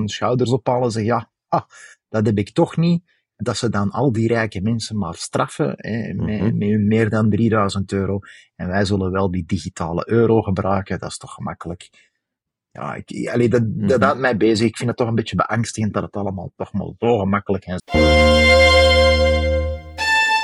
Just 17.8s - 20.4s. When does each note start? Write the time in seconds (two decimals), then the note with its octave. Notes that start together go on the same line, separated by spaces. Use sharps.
17.94 D#2 C5 F5 C6
19.98 A5